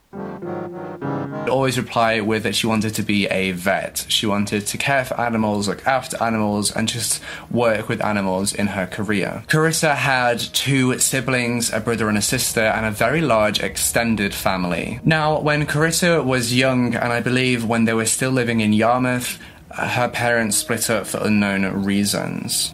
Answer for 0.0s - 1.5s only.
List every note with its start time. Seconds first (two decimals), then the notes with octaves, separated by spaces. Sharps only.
0.13 F2 D3 F3 G3 A3
0.42 G#2 D#3 F3 F#3
0.72 G2 D#3 F#3
1.01 G#2 C#3 E3 G3
1.31 D#3 G#3